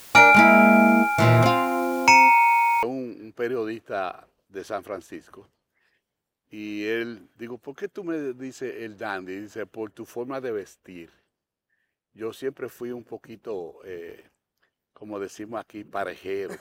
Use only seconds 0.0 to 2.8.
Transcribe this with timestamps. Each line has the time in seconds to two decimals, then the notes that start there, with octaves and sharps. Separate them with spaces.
0.15 D4 A#4 D5 G#5 F6 D7
0.34 G#3 A#3 E4
1.18 D#2 A#2 E3
1.42 C4 F4
2.08 A#5 C#7 D#7